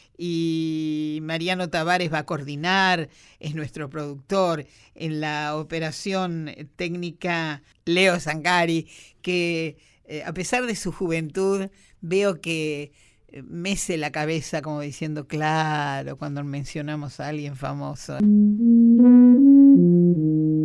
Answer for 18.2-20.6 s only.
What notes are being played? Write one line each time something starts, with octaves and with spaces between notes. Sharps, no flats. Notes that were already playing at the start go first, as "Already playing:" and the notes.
Already playing: G#3
A#3
B3
C#4
F3
D#3